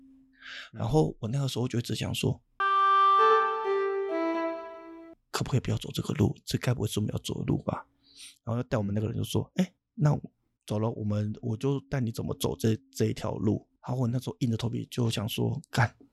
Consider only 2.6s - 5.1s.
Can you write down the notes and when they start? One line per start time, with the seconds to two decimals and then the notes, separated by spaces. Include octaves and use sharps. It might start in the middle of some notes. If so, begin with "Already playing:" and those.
Already playing: G4
3.19 A4
3.65 G4
4.10 E4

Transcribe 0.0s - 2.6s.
然后我那个时候就只想说，